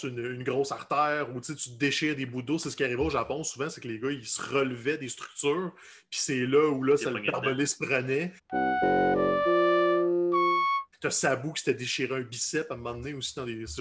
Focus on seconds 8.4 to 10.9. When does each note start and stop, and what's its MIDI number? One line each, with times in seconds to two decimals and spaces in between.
8.52 8.72 36
8.52 9.12 78
8.81 9.37 30
9.16 10.09 74
9.46 10.57 53
10.33 10.80 85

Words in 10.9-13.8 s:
Tu as Sabu qui s'était déchiré un bicep à un moment donné aussi dans ce